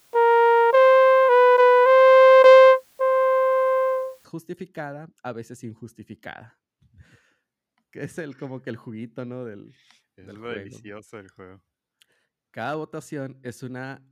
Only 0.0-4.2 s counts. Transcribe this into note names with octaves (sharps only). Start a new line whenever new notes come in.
A#4
C5
B4
B4
C5
C5
C5